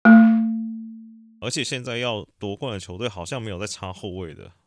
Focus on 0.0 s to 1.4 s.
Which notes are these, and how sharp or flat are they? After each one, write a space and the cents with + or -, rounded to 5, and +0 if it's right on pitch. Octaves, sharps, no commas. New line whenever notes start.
A3 +30